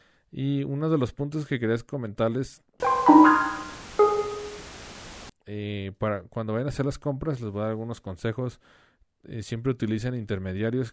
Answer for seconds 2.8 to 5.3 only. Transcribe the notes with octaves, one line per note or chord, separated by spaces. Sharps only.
B4 G5 C6
D4 D#4 G5 A#5 B5
C6 D#6 F6 F#6 G#6
G#4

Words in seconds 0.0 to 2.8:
Y uno de los puntos que quería comentarles,